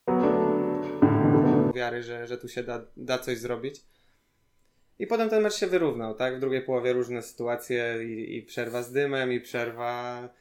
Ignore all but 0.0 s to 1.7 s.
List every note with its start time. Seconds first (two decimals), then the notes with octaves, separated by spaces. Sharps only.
0.08 F#3 B3
0.23 A3 D4
1.02 A2 D3
1.23 B2 E3
1.33 E3 A3
1.44 F#3 B3
1.54 A3 D4